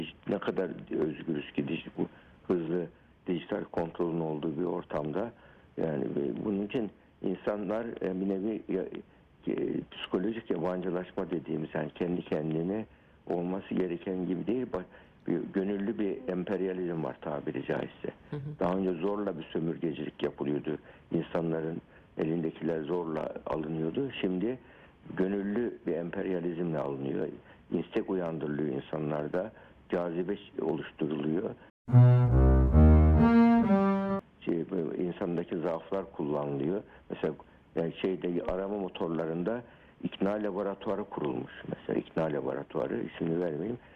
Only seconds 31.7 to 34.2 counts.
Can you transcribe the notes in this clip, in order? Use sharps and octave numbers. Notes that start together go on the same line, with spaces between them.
B2
C2
D#2
A#3
G3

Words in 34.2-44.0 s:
Şey, insandaki zaaflar kullanılıyor. Mesela yani şeyde arama motorlarında ikna laboratuvarı kurulmuş. Mesela ikna laboratuvarı ismini vermeyeyim.